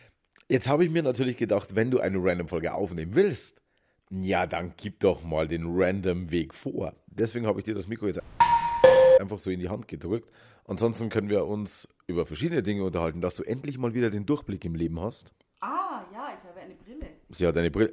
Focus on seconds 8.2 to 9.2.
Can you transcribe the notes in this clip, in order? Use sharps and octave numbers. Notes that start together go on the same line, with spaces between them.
A#5
C5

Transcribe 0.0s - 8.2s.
Jetzt habe ich mir natürlich gedacht, wenn du eine Random-Folge aufnehmen willst, ja, dann gib doch mal den Random-Weg vor. Deswegen habe ich dir das Mikro jetzt